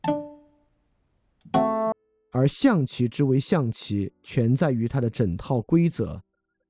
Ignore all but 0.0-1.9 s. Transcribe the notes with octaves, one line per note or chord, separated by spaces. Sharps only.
D4 A5
A3 C4 F#4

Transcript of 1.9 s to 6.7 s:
而象棋之为象棋，全在于它的整套规则。